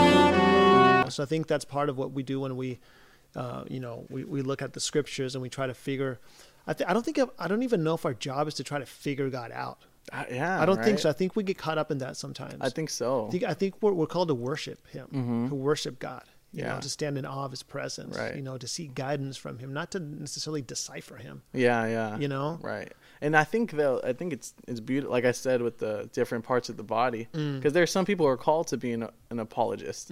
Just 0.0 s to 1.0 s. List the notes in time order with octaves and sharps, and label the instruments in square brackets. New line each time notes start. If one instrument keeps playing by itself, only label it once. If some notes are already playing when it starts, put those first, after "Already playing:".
Already playing: [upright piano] F2 [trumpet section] D4
[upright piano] F#3
[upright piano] G3 [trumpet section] F#4
[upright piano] G3
C3